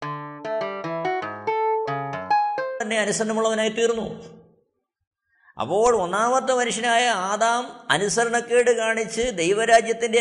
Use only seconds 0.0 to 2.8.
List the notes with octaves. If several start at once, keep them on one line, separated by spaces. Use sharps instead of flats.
D3
A3
G3
E3
F#4
G#2
A4
C#3
F#2
G#5
C5